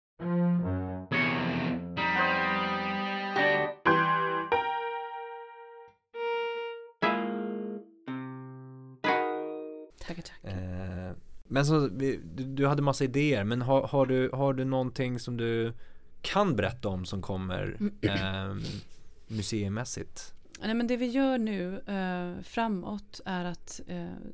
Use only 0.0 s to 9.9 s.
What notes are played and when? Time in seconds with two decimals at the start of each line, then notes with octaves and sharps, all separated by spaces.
0.20 F3
0.62 F#2
1.12 E2 C3 G#4 C#5
1.38 F2
1.97 G3 D#4
2.15 B3 C5 D#5
3.36 D2 D4 F#4 G4
3.85 E3 G3 G5 C6 G6
4.52 A#4 G5
6.16 A#4
7.02 G#3 A#3 E4 F4 G#4 E5
8.08 C3
9.04 D#4 F#4 G#4 A#4 B4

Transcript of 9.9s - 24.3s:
Tackar, tackar. Eh, men så, du, du hade massa idéer, men har, har, du, har du någonting som du kan berätta om som kommer eh, museimässigt? Nej, men det vi gör nu eh, framåt är att eh,